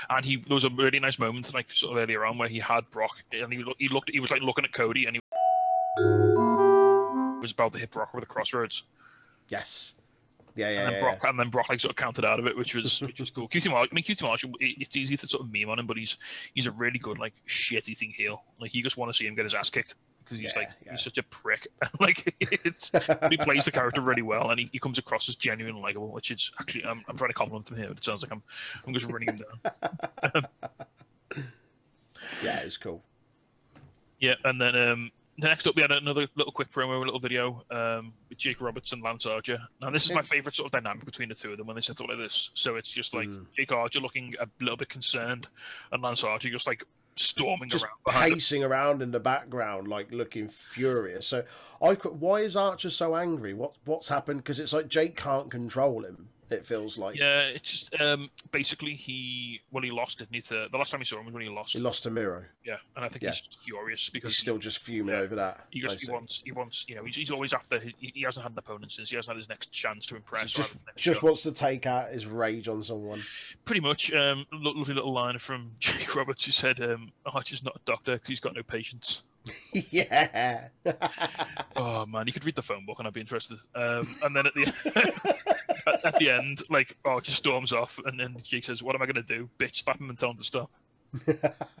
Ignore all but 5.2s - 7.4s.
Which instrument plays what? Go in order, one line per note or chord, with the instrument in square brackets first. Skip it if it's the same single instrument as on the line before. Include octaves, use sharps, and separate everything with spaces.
[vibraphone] E5 F#5
[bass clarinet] G#2 [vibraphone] F4 F#4 G#4
[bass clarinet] A#3 [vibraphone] E5 B5
[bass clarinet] G4
C4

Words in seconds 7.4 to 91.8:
was about to hit Brock with a crossroads, Yes. Yeah, yeah. and then yeah, Brock and then Brock like sort of counted out of it, which was which was cool. QT Marshall, I mean QT Marshall, it's easy to sort of meme on him, but he's he's a really good like shit eating heel. Like you just want to see him get his ass kicked. Because he's Yeah, like yeah. he's such a prick, like it's, he plays the character really well, and he, he comes across as genuine and likable. Which is actually I'm, I'm trying to compliment him here, but it sounds like I'm I'm just running him down. yeah, it was cool. Yeah, and then um, the next up we had another little quick promo, a little video um, with Jake Roberts and Lance Archer. Now this is my favorite sort of dynamic between the two of them when they set up like this. So it's just like Mm. Jake Archer looking a little bit concerned, and Lance Archer just like storming just around him. pacing around in the background, like looking furious. So, I could, why is Archer so angry? What what's happened? Because it's like Jake can't control him. It feels like Yeah, it's just um, basically he well he lost didn't he? To, the last time he saw him was when he lost. he lost to Miro. Yeah, and I think Yeah. he's furious because He's still just fuming Yeah. over that. He just he wants he wants you know he's, he's always after he, he hasn't had an opponent since he hasn't had his next chance to impress. just next just shot. wants to take out his rage on someone. pretty much um, lo- lovely little line from Jake Roberts who said um, Archer's not a doctor because he's got no patience. yeah, Oh man, you could read the phone book and I'd be interested. Um, and then at the at, at the end, like oh, Archer storms off and then Jake says, "What am I going to do? Bitch, slap him and tell him to stop."